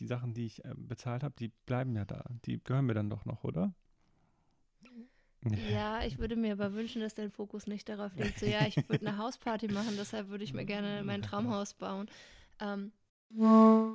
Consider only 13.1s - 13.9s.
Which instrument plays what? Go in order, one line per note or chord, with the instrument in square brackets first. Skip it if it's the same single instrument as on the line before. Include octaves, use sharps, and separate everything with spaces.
[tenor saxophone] A3